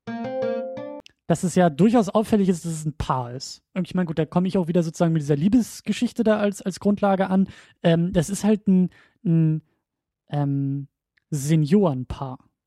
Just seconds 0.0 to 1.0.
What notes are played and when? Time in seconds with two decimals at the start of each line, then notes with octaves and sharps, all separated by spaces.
0.07 A#3
0.24 C4
0.42 A#3
0.77 D4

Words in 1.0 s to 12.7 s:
dass es ja durchaus auffällig ist, dass es ein Paar ist. Und ich meine, gut, da komme ich auch wieder sozusagen mit dieser Liebesgeschichte da als, als Grundlage an. Ähm, das ist halt ein, ein ähm, Seniorenpaar.